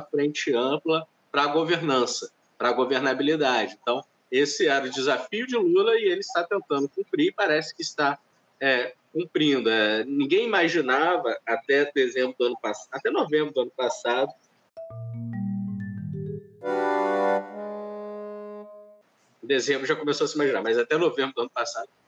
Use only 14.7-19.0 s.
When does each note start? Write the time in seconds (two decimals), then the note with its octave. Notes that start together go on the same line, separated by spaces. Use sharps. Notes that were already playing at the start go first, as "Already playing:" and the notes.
14.77 E5
14.90 A#2
15.14 A#3
15.33 G3
15.68 G#2
15.80 A6
15.98 D#3
16.13 G4
16.26 G#4
16.64 G3 D4 F#4 B4 D5 F5
17.50 G#3